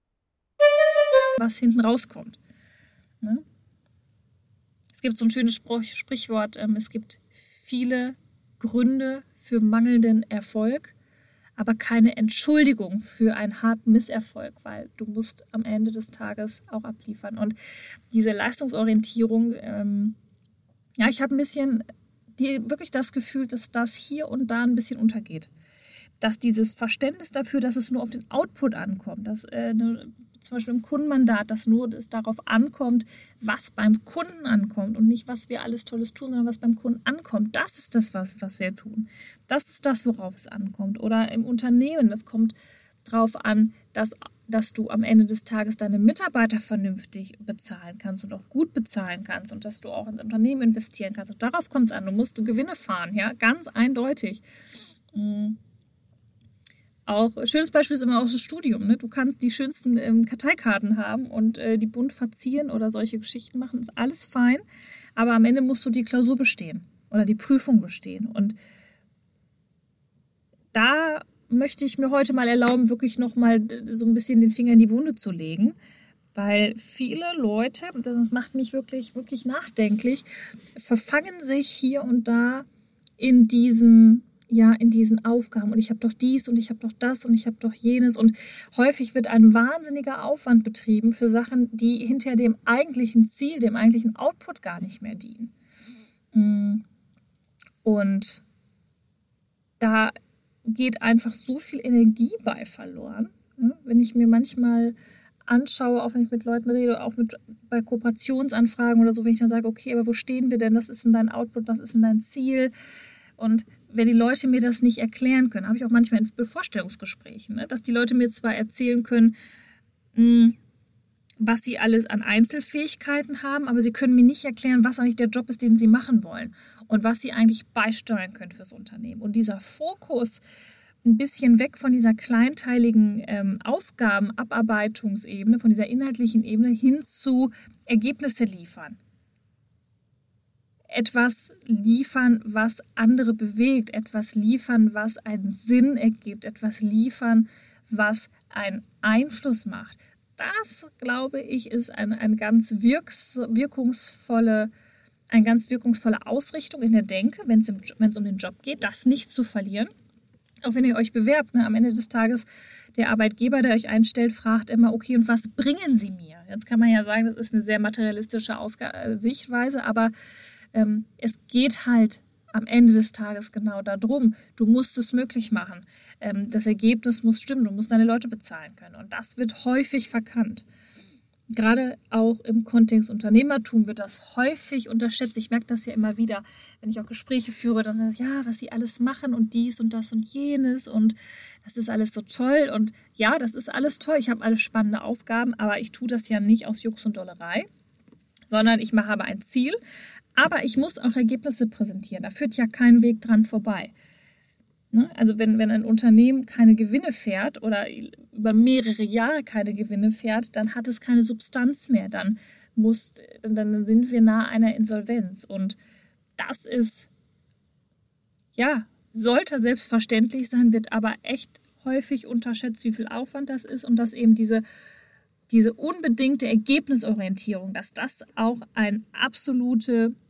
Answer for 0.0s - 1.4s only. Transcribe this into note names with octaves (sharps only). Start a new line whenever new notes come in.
D5
D#5
D5
C5